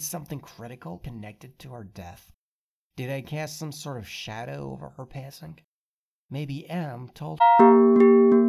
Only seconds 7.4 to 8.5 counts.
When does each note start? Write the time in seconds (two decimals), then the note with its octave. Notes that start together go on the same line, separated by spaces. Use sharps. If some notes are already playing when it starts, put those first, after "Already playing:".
Already playing: F5 A#5
7.59 A#3 G4
7.96 A#3 G4
8.32 A#3